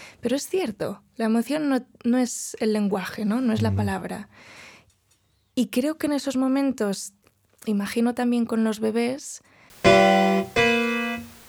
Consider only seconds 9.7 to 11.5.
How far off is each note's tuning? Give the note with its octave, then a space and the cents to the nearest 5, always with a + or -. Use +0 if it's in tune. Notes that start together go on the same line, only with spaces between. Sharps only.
G3 -25 F4 -45 B4 +5
A#3 +0 B4 +0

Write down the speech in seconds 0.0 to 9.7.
pero es cierto, la emoción no, no es el lenguaje, ¿no? No es la palabra. Y creo que en esos momentos, imagino también con los bebés,